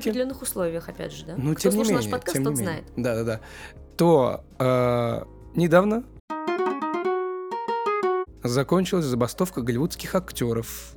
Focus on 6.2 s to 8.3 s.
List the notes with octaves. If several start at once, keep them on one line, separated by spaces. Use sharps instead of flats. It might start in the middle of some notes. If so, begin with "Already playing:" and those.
D#4
F4
F#4
D#4
C#4
D#4
F4
F#4
A#4
A#4
G#4
F#4